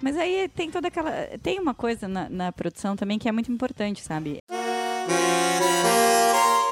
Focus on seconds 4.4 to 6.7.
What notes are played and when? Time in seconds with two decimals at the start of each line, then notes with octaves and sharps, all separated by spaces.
4.51 A#3 F#4
5.08 F3 C#4 F#4
5.60 F3 C#5 B5
5.84 A#3 F4 G4
6.33 A#4 C#5 C6